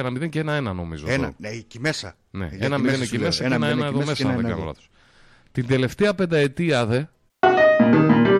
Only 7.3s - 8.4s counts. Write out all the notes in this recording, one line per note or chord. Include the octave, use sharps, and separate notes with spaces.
F#4
D#5
A#2
D#3
A#2
G3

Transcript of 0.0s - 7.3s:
Ένα 0 και ένα 1 νομίζω. Ένα, εδώ. ναι, εκεί μέσα. Ναι, Για ένα εκεί 0 μέσα εκεί σου λέω. μέσα και Ένα ένα 1 μηδέν εκεί εδώ μέσα και μέσα, αν ένα δεν ένα κάνω εδώ. Λάθος. Την τελευταία πενταετία δε,